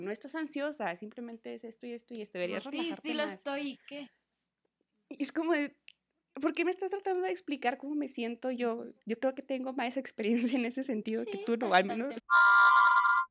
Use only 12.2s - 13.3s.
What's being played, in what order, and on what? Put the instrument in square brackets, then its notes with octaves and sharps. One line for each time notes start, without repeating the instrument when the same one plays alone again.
[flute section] B5 C6 D6 F6